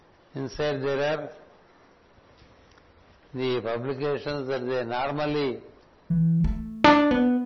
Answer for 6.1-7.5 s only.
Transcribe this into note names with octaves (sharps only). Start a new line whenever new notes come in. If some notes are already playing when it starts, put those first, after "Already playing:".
Already playing: E3
A3
D4
B3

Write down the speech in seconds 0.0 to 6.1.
Inside there are the publications that they normally,